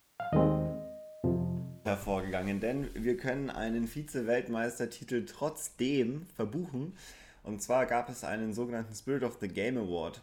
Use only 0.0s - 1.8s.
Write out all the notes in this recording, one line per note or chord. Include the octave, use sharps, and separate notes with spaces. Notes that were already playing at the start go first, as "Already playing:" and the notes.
F5
D#2 D#3 G#3 C4 D#5
F2 C3 F3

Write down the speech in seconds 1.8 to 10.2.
hervorgegangen, denn wir können einen Vize-Weltmeistertitel trotzdem verbuchen. Und zwar gab es einen sogenannten Spirit of the Game Award.